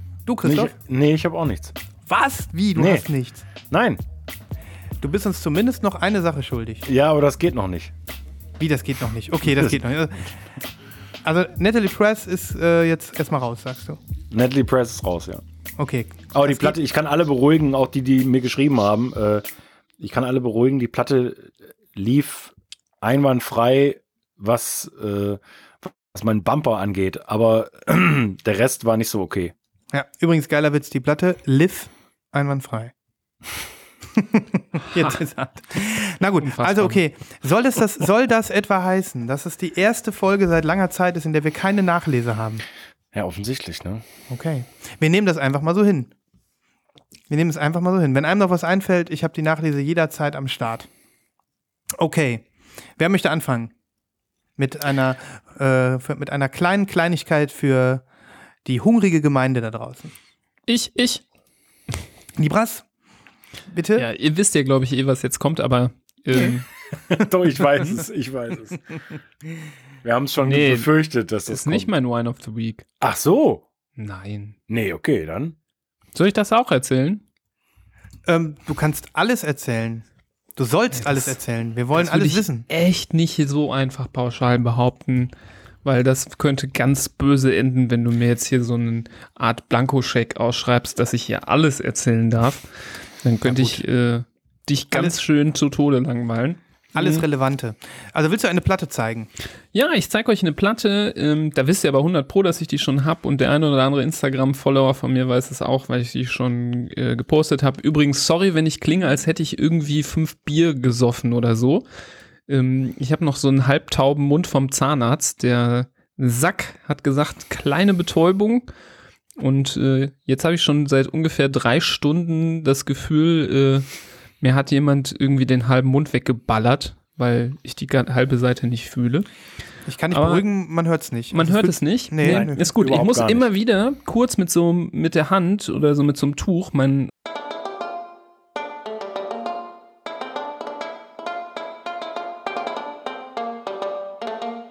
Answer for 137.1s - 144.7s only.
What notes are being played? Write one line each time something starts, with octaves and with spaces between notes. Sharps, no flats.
E4
D4
E4
G4
F4
D4
A3
G3
G3
A#3
F4
E4
C4
D4
E4
D4
E4
E4
F4
E4
F4
E4
F4
G4
F4
E4
D4
C4
A#3
G3
G3
A#3
A3
A#3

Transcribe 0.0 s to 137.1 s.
Du, Nee, Christoph? ich, nee, ich habe auch nichts. Was? Wie? Du Nee. hast nichts. Nein. Du bist uns zumindest noch eine Sache schuldig. Ja, aber das geht noch nicht. Wie, das geht noch nicht? Okay, das geht noch nicht. Also, Natalie Press ist äh, jetzt erstmal raus, sagst du. Natalie Press ist raus, ja. Okay. Aber die Platte, ich kann alle beruhigen, auch die, die mir geschrieben haben. Äh, ich kann alle beruhigen, die Platte lief einwandfrei, was, äh, was meinen Bumper angeht. Aber der Rest war nicht so okay. Ja, übrigens, geiler Witz, die Platte Liv einwandfrei. Jetzt er. Na gut, Unfassbar. also okay. Soll das, das, soll das etwa heißen, dass es die erste Folge seit langer Zeit ist, in der wir keine Nachlese haben? Ja, offensichtlich, ne? Okay. Wir nehmen das einfach mal so hin. Wir nehmen es einfach mal so hin. Wenn einem noch was einfällt, ich habe die Nachlese jederzeit am Start. Okay. Wer möchte anfangen? Mit einer, äh, für, mit einer kleinen Kleinigkeit für die hungrige Gemeinde da draußen. Ich, ich. Libras, bitte? Ja, ihr wisst ja, glaube ich, eh, was jetzt kommt, aber ähm, Doch, ich weiß es, ich weiß es. Wir haben es schon Nee, befürchtet, dass das das ist nicht kommt. mein Wine of the Week. Ach so. Nein. Nee, okay, dann. Soll ich das auch erzählen? Ähm, du kannst alles erzählen. Du sollst Das- alles erzählen. Wir wollen alles ich wissen. Echt nicht so einfach pauschal behaupten, weil das könnte ganz böse enden, wenn du mir jetzt hier so eine Art Blankoscheck ausschreibst, dass ich hier alles erzählen darf. Dann könnte ich äh, dich ganz Alles- schön zu Tode langweilen. Alles Mhm. Relevante. Also willst du eine Platte zeigen? Ja, ich zeige euch eine Platte. Ähm, da wisst ihr aber 100 Pro, dass ich die schon hab und der eine oder andere Instagram-Follower von mir weiß es auch, weil ich die schon äh, gepostet habe. Übrigens, sorry, wenn ich klinge, als hätte ich irgendwie fünf Bier gesoffen oder so. Ähm, ich habe noch so einen halbtauben Mund vom Zahnarzt. Der Sack hat gesagt, kleine Betäubung. Und äh, jetzt habe ich schon seit ungefähr drei Stunden das Gefühl, äh, mir hat jemand irgendwie den halben Mund weggeballert, weil ich die halbe Seite nicht fühle. Ich kann dich Aber beruhigen, man hört es nicht. Man Also hört es nicht. Nee, Nee, nee, ist gut. Ich muss nicht. immer wieder kurz mit so mit der Hand oder so mit so einem Tuch meinen